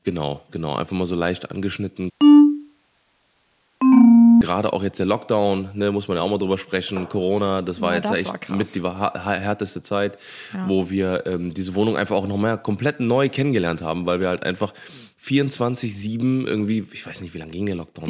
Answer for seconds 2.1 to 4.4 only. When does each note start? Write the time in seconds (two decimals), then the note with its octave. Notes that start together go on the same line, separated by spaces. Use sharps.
2.21 D4
3.81 C4
3.92 A#3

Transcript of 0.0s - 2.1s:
Genau, genau, einfach mal so leicht angeschnitten.